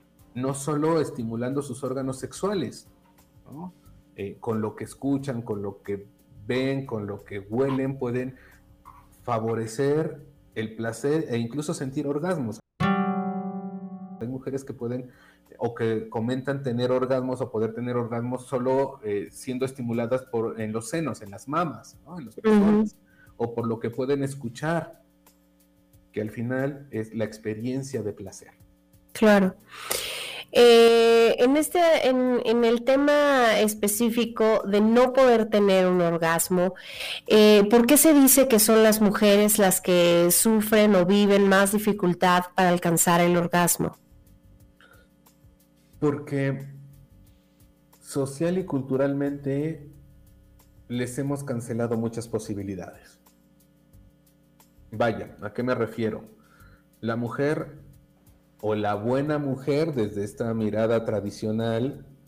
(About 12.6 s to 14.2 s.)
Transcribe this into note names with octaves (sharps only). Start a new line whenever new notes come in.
F#3 G3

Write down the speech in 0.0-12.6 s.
no solo estimulando sus órganos sexuales, eh, con lo que escuchan, con lo que ven, con lo que huelen, pueden favorecer el placer e incluso sentir orgasmos.